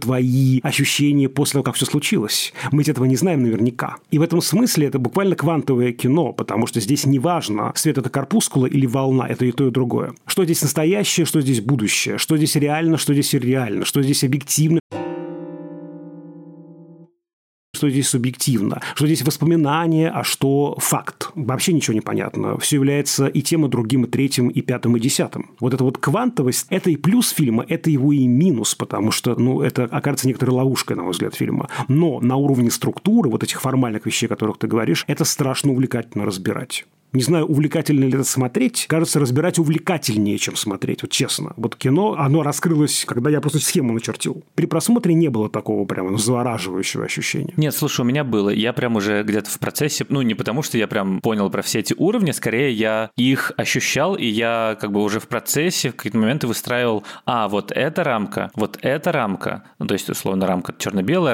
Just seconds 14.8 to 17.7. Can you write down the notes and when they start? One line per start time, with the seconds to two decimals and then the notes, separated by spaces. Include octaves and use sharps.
14.91 E3 F3 D4 D#4 G5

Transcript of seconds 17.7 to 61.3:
что здесь субъективно, что здесь воспоминание, а что факт. Вообще ничего не понятно. Все является и тем, и другим, и третьим, и пятым, и десятым. Вот эта вот квантовость– это и плюс фильма, это его и минус, потому что, ну, это окажется некоторой ловушкой, на мой взгляд, фильма. Но на уровне структуры, вот этих формальных вещей, о которых ты говоришь, это страшно увлекательно разбирать. Не знаю, увлекательно ли это смотреть. Кажется, разбирать увлекательнее, чем смотреть. Вот честно. Вот кино, оно раскрылось, когда я просто схему начертил. При просмотре не было такого прямо завораживающего ощущения. Нет, слушай, у меня было. Я прям уже где-то в процессе, ну, не потому что я прям понял про все эти уровни, скорее я их ощущал, и я как бы уже в процессе в какие-то моменты выстраивал, а, вот эта рамка, вот эта рамка, ну, то есть, условно, рамка черно-белая,